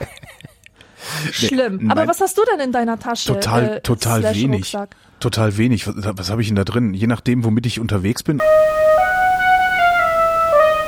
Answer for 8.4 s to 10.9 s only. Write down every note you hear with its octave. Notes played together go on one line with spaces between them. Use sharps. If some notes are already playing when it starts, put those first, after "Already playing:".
Already playing: D#5
F#5
F#5
F#5
F#5
F5
E5
D5
D#5